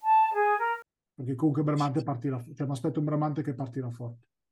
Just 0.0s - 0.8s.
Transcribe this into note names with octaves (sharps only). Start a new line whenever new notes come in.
A5
G#4
A#4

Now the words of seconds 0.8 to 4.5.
Perché comunque Bramante partirà, cioè mi aspetto un Bramante che partirà forte.